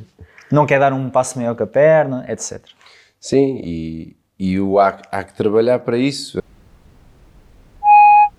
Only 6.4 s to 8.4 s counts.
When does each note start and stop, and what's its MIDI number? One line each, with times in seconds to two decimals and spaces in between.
7.84 8.24 80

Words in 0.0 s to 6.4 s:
não quer dar um passo maior que a perna, etc. Sim, e, e o, há, há que trabalhar para isso.